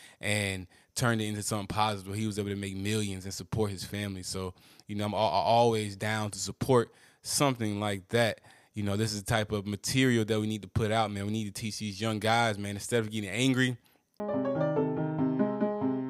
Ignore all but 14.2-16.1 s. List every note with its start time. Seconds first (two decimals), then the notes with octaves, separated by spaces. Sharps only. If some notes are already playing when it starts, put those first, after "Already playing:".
Already playing: G#3
14.28 D5
14.33 C3
14.45 C#5
14.55 D#3
14.60 D5
14.76 C3 A4
14.97 D#3
15.18 C3
15.39 G#3
15.60 G#3
15.81 C3